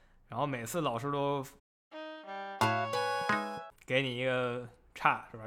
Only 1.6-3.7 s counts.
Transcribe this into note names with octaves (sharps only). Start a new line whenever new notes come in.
D#4
G3
A2 E4 F#4 C#5 F5
B4 G#5
G#3 D#4 E5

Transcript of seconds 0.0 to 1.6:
然后每次老师都